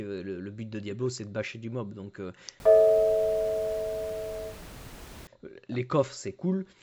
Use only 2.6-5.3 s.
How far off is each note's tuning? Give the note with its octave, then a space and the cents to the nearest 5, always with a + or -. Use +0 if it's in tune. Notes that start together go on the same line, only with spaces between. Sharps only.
A4 +0 C#5 -10 E5 -45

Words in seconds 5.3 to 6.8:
les coffres, c'est cool,